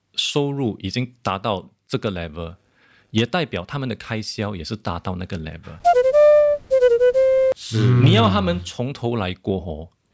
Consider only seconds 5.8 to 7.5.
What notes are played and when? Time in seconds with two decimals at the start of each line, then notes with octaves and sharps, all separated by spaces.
5.85 F5
5.95 B4
6.03 C5
6.13 D5
6.71 C5
6.81 B4
6.90 A#4
6.99 B4
7.14 C5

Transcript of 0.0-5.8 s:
收入已经达到这个 level。也代表他们的开销也是达到那个 level。